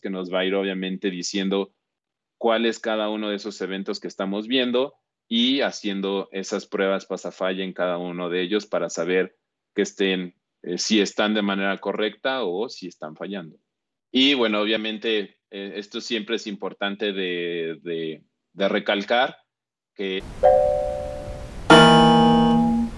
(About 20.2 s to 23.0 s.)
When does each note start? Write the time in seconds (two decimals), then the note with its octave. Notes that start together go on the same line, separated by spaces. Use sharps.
20.43 C5 D5 F#5
21.70 D#3 E3 A#3 F6 A6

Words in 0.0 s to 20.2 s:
que nos va a ir obviamente diciendo cuál es cada uno de esos eventos que estamos viendo y haciendo esas pruebas pasafalla en cada uno de ellos para saber que estén, eh, si están de manera correcta o si están fallando. Y bueno, obviamente eh, esto siempre es importante de recalcar que